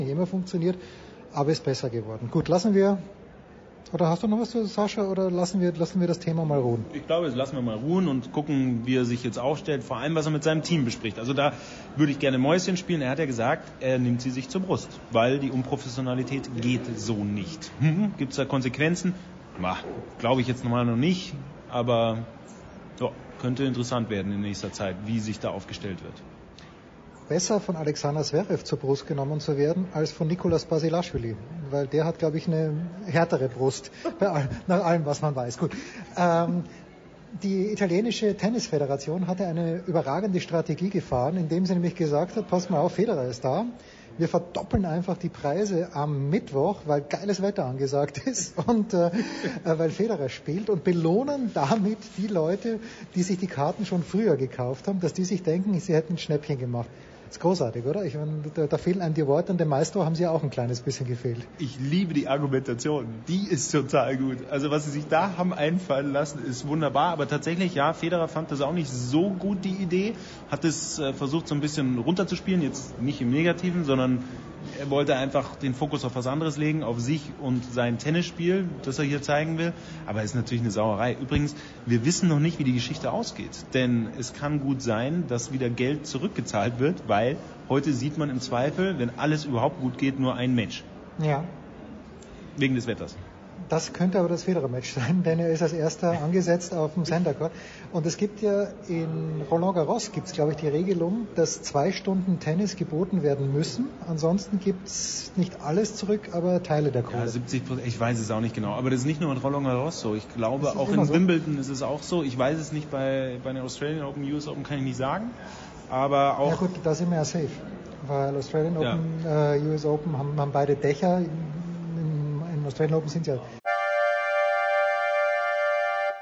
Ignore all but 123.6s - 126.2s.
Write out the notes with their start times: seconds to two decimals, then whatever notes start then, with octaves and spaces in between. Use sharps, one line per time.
123.66 D5 F5 G5